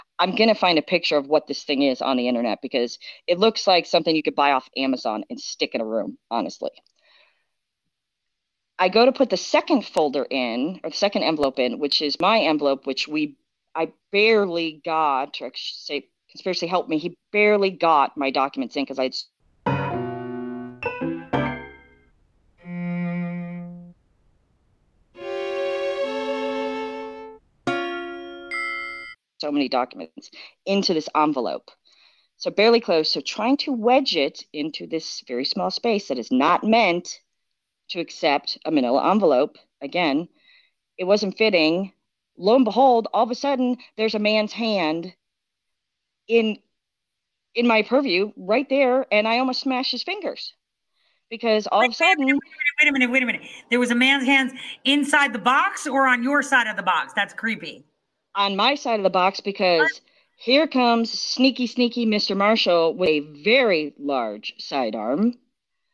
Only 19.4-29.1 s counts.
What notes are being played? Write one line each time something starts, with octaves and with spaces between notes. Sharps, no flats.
F#1 G2 C#3 B4 A#5
B2 F4
B4 E7
E3 C4
C#2 B3 D4 E5 D6 G6
C7
F3
F4 G4 C#5
C4 A4
C#4 F4 C#5 F6
E6 B6 C7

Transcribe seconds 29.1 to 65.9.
so many documents into this envelope. So barely closed. So trying to wedge it into this very small space that is not meant to accept a manila envelope. Again, it wasn't fitting. Lo and behold, all of a sudden there's a man's hand in in my purview right there, and I almost smashed his fingers because all wait, of a sudden. Wait a, minute, wait a minute, wait a minute. There was a man's hands inside the box or on your side of the box. That's creepy. On my side of the box because here comes sneaky, sneaky Mr. Marshall with a very large sidearm